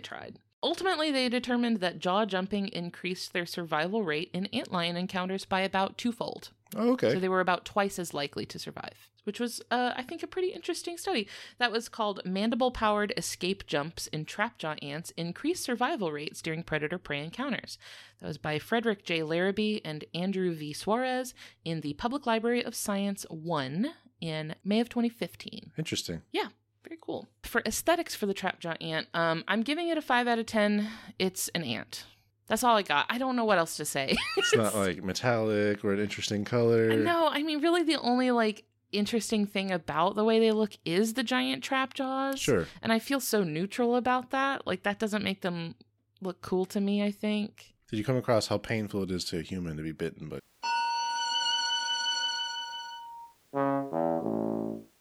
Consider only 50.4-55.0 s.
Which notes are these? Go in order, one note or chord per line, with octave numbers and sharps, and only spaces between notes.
A#5 F#6
C#3
E2
A1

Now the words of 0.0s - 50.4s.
tried. Ultimately, they determined that jaw jumping increased their survival rate in antlion encounters by about twofold. Oh, okay. So they were about twice as likely to survive, which was, uh, I think, a pretty interesting study. That was called Mandible Powered Escape Jumps in Trapjaw Ants Increase Survival Rates During Predator Prey Encounters. That was by Fredrick J. Larabee and Andrew V. Suarez in the Public Library of Science 1 in May of 2015. Interesting. Yeah, very cool. For aesthetics for the Trapjaw ant, um, I'm giving it a 5 out of 10. It's an ant. That's all I got. I don't know what else to say. It's not like metallic or an interesting color. No, I mean, really, the only like interesting thing about the way they look is the giant trap jaws. Sure. And I feel so neutral about that. Like, that doesn't make them look cool to me, I think. Did you come across how painful it is to a human to be bitten by